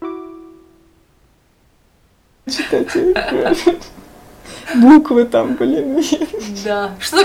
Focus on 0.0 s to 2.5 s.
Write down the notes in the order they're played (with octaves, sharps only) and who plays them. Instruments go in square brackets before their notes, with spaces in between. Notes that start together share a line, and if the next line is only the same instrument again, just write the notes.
[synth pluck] E4 F#4 D6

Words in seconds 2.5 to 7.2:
читать. Буквы там, блин. Да. Что